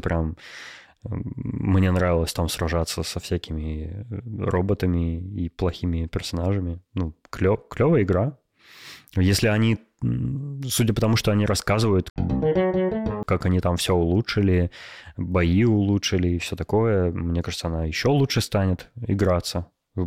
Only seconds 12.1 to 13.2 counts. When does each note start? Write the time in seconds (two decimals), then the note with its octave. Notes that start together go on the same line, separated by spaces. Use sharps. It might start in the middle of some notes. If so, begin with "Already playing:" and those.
12.18 F1
12.30 C2
12.42 D#3
12.55 F#3
12.74 F#3
12.91 A3
13.06 G#2